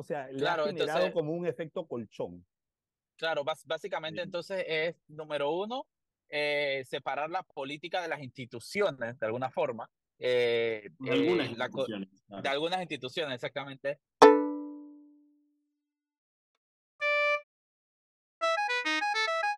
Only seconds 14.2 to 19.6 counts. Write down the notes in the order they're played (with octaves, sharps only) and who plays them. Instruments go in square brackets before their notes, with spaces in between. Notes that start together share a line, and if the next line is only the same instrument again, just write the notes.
[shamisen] D4 A4 B4
[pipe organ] D5
[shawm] E5
G#5
B4
D#4
G#5
A4
E5
G#5